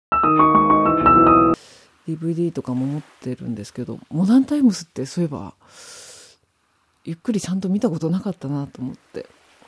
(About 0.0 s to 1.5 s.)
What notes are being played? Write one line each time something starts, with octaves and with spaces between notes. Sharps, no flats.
E6
D#3 D#6
D#4 C#6
G#3 C#6
D#4 C#6
E3 E6
B1
E6
E3
D#6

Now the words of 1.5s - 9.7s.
DVD とかも持ってるんですけどモダンタイムスってそういえば ゆっくりちゃんと見たことなかったなと思って。